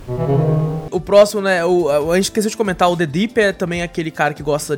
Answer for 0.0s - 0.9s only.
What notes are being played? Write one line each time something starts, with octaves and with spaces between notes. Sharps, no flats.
B2
E3
C#3
D#3